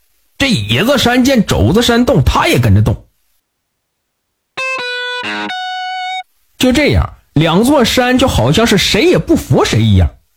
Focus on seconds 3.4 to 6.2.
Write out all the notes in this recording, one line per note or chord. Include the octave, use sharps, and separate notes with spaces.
C5
B4
G#2
F#5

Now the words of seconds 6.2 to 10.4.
就这样，两座山就好像是谁也不服谁一样，